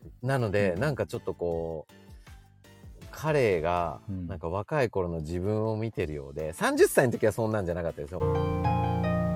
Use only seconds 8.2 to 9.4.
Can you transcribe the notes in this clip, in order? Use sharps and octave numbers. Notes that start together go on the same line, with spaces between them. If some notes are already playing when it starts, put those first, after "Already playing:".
Already playing: F2 A#2 D3 F3 A#4 C5
G5
A#2 F3 G#5
G5
D#5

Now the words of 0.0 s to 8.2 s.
なので、うんなんかちょっとこう、彼が、うんなんか若い頃の自分を見てるようで、30歳の時はそんなんじゃなかったですよ。